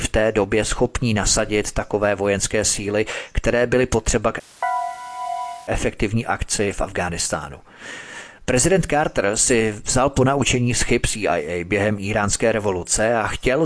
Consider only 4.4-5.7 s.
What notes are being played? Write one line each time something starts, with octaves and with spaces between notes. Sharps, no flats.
F5 F#5 B5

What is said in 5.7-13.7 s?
efektivní akci v Afghánistánu. Prezident Carter si vzal po naučení z chyb CIA během iránské revoluce a chtěl